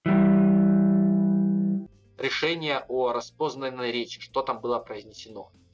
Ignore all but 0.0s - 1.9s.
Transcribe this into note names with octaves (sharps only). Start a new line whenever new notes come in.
E3 G3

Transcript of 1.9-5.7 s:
решение о распознанной речи, что там было произнесено.